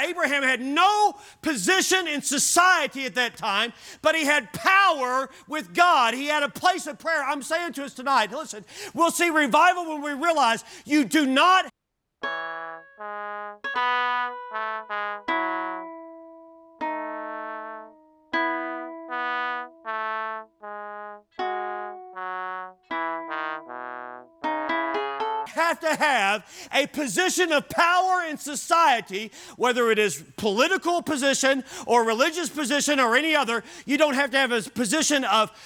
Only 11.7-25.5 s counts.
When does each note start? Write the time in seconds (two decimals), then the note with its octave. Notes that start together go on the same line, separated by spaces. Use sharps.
12.23 E3 C#5
12.99 G#3
13.64 C#5
13.75 B3 B4
14.52 A3
14.90 G#3
15.28 F#3 E4
16.81 A3 D#4
18.33 B3 E4
19.10 B3
19.86 A3
20.63 G#3
21.39 G#3 F#4
22.15 F#3
22.91 E3 E4
23.29 D#3
23.68 B2
24.44 C#3 D#4
24.69 E4
24.94 G#4
25.20 A4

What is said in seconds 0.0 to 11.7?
Abraham had no position in society at that time, but he had power with God. He had a place of prayer. I'm saying to us tonight, listen, we'll see revival when we realize you do not